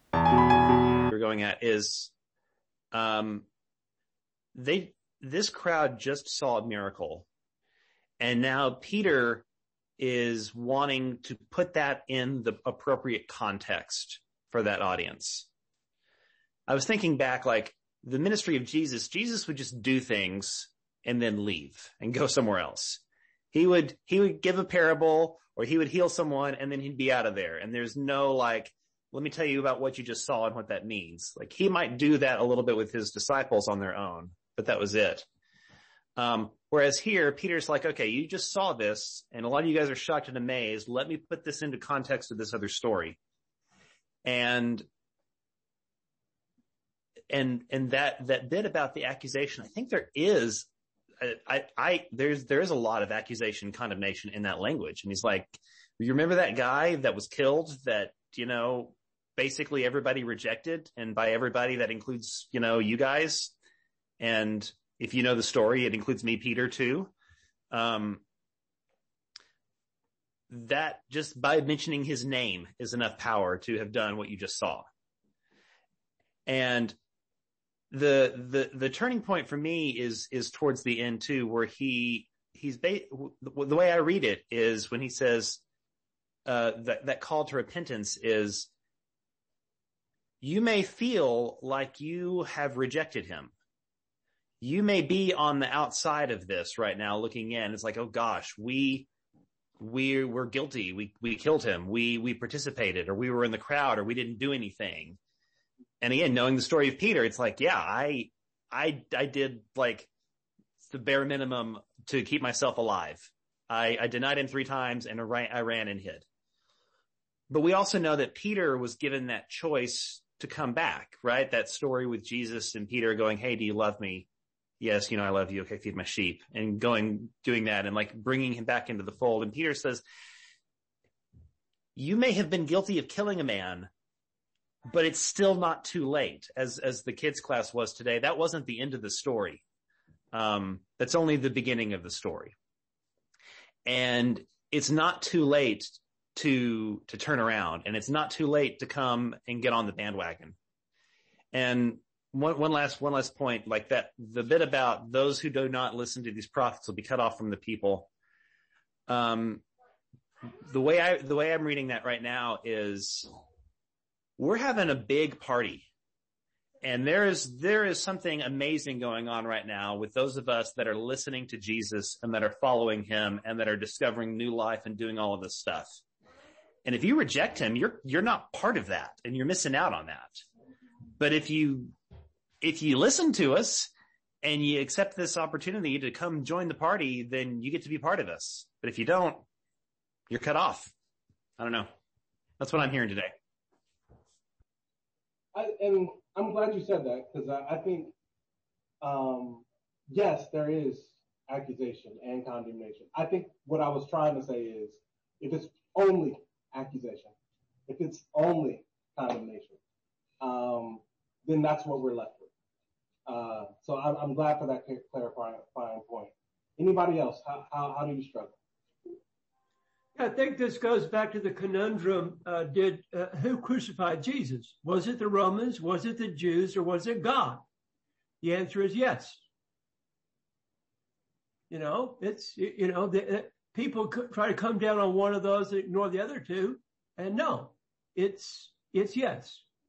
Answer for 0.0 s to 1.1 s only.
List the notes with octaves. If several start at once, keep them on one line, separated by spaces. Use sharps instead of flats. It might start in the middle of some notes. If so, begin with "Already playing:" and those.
E2 A5
G#5
B2
B5
E2 G#5
B2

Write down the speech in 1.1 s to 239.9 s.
were going at, is, um, they, this crowd just saw a miracle. And now Peter is wanting to put that in the appropriate context for that audience. I was thinking back, like the ministry of Jesus, Jesus would just do things and then leave and go somewhere else. He would, he would give a parable or he would heal someone and then he'd be out of there. And there's no like, let me tell you about what you just saw and what that means. Like he might do that a little bit with his disciples on their own, but that was it. Um, whereas here, Peter's like, okay, you just saw this and a lot of you guys are shocked and amazed. Let me put this into context of this other story. And, and, and that, that bit about the accusation, I think there is, I, I, there's, there is a lot of accusation, condemnation in that language. And he's like, you remember that guy that was killed that, you know, basically everybody rejected and by everybody that includes, you know, you guys and if you know the story, it includes me, Peter too. Um, that just by mentioning his name is enough power to have done what you just saw. And the, the, the turning point for me is, is towards the end too, where he, he's ba- the way I read it is when he says, uh, that, that call to repentance is you may feel like you have rejected him you may be on the outside of this right now looking in. It's like, oh gosh, we, we were guilty. We, we killed him. We, we participated or we were in the crowd or we didn't do anything. And again, knowing the story of Peter, it's like, yeah, I, I, I did like the bare minimum to keep myself alive. I, I denied him three times and I ran, I ran and hid. But we also know that Peter was given that choice to come back, right? That story with Jesus and Peter going, Hey, do you love me? Yes, you know, I love you. Okay, feed my sheep and going, doing that and like bringing him back into the fold. And Peter says, you may have been guilty of killing a man, but it's still not too late as, as the kids class was today. That wasn't the end of the story. Um, that's only the beginning of the story. And it's not too late to, to turn around and it's not too late to come and get on the bandwagon. And one, one last, one last point like that, the bit about those who do not listen to these prophets will be cut off from the people. Um, the way I, the way I'm reading that right now is we're having a big party and there is, there is something amazing going on right now with those of us that are listening to Jesus and that are following him and that are discovering new life and doing all of this stuff. And if you reject him, you're, you're not part of that and you're missing out on that. But if you if you listen to us and you accept this opportunity to come join the party, then you get to be part of us. But if you don't, you're cut off. I don't know. That's what I'm hearing today. I, and I'm glad you said that because I, I, think, um, yes, there is accusation and condemnation. I think what I was trying to say is if it's only accusation, if it's only condemnation, um, then that's what we're left with. Uh, so I'm, glad for that clarifying point. Anybody else? How, do you struggle? I think this goes back to the conundrum. Uh, did uh, who crucified Jesus? Was it the Romans? Was it the Jews? Or was it God? The answer is yes. You know, it's you know people try to come down on one of those and ignore the other two, and no, it's it's yes.